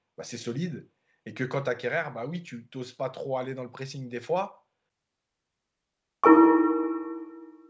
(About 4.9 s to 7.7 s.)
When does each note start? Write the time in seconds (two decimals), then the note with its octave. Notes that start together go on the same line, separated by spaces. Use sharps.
6.24 D#4 E4 A#4 G#5 C#6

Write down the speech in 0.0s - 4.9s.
bah, c'est solide. Et que quand tu as bah oui, tu n'oses pas trop aller dans le pressing des fois.